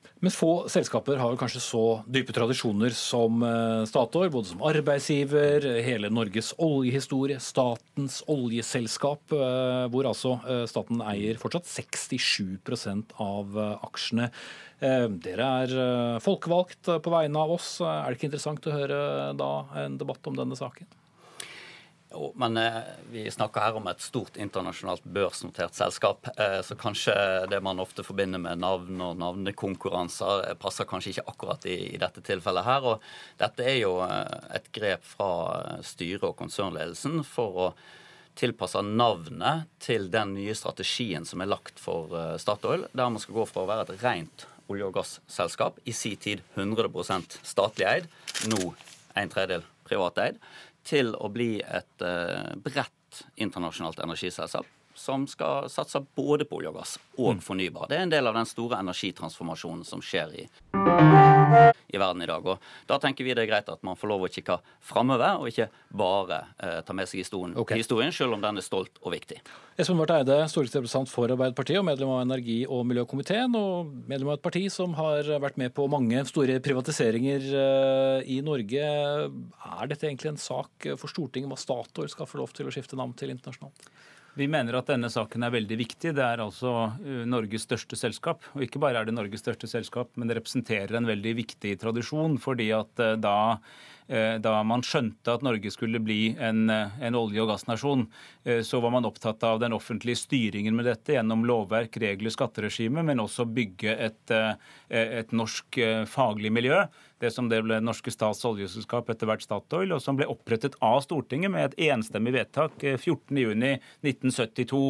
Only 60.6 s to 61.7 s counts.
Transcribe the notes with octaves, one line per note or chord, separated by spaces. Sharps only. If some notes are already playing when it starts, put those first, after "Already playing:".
G3
F3
D#3
D3 G4
A#4 F5